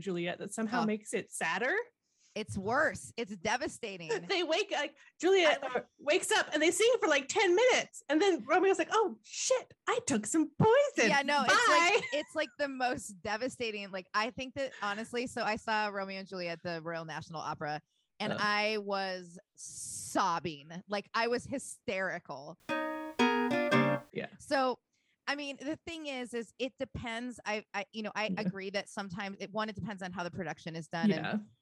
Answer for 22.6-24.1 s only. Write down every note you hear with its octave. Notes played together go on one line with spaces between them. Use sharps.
D#4 C#5
B3 G#4 A#4
D4 F4
C#3 G3 A#3 D4 C5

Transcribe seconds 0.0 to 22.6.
Juliet that somehow Oh. makes it sadder. It's worse. It's devastating. They wake like Juliet uh, wakes up and they sing for like 10 minutes. And then Romeo's like, oh shit, I took some poison. yeah no Bye. it's like it's like the most devastating like i think that honestly so i saw romeo and juliet at the royal national opera and Oh. i was sobbing like i was hysterical